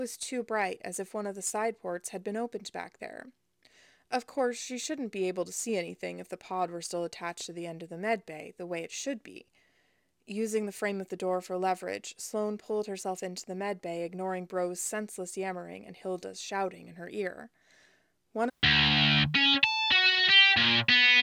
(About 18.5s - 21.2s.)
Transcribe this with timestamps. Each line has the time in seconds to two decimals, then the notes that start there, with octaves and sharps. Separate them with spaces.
18.64 D2
19.35 C#4
19.64 A5
19.92 F#4
20.29 G4
20.57 A#2
20.89 B3